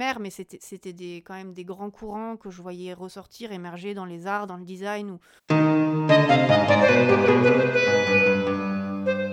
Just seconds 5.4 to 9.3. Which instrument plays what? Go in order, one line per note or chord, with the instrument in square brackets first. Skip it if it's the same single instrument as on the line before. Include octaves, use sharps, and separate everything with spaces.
[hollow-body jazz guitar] D#3
[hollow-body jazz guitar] D3 [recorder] D#5
[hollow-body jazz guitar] C3 [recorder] F5
[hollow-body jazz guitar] G#2 [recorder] D#5
[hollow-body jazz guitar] G#2 [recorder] D5
[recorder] C5
[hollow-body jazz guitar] B2 [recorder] B4
[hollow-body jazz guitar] G#2 [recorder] G4
[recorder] B4
[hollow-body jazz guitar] B2 [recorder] G#4
[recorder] B4
[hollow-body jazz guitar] C3
[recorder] C5
B4
[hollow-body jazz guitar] G#2
G2
G2
G2
[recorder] C5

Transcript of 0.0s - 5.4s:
mer, mais c'était des, quand même des grands courants que je voyais ressortir, émerger dans les arts, dans le design, où,